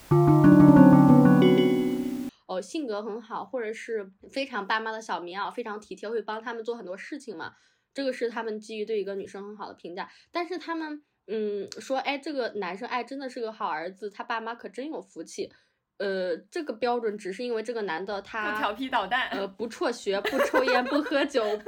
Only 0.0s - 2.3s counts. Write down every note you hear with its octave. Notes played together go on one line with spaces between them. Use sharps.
D3 F4
D3 D#4
F#3 D4
D#4
D3 D4
C#4
F#3 C4
D3
D3 B3
F#3
F#4
F#4